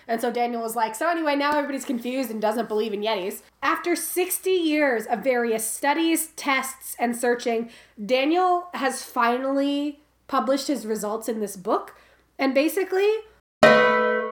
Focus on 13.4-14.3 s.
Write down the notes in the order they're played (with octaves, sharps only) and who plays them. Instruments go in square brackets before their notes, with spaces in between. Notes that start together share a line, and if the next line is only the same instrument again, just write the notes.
[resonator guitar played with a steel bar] A3 B4 [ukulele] D#5